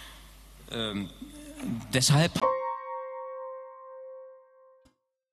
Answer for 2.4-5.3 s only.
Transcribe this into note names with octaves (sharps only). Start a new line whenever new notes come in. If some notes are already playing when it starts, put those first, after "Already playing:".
C5 A#5 C6 C#6